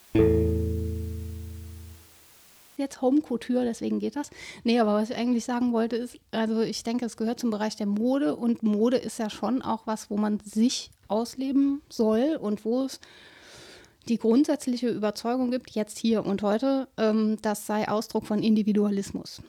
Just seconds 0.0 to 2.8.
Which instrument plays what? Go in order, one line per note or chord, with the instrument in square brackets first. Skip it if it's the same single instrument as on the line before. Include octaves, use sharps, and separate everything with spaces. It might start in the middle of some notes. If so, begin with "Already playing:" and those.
[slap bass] E2 A2 [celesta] E4 A4